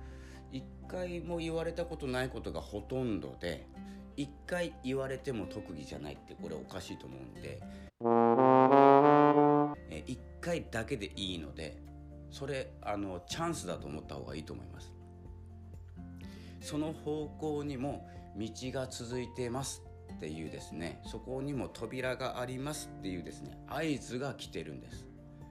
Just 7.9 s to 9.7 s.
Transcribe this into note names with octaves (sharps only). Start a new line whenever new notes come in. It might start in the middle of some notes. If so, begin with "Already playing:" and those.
A#2
C3
C#3
D3
D3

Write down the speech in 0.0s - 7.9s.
一回も言われたことないことがほとんどで一回言われても特技じゃないってこれおかしいと思うんで